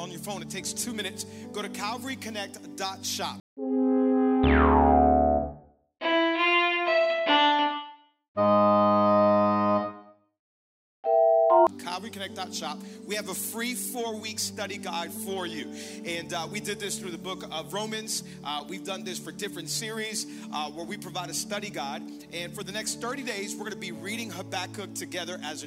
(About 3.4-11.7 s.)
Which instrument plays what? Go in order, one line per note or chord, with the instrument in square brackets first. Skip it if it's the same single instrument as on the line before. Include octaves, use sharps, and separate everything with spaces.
[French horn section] C4 G#4
[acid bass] D2
[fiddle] E4
F4
E5
D4
[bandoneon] G#2 G#3 D#5
[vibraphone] A#4 E5 G5
F4 E5 F#5 A#5 C6